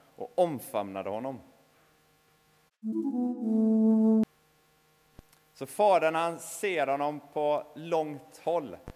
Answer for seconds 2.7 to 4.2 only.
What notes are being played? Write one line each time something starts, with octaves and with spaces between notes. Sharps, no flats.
A3
E4
C#4
B3
A3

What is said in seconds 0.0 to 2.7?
och omfamnade honom.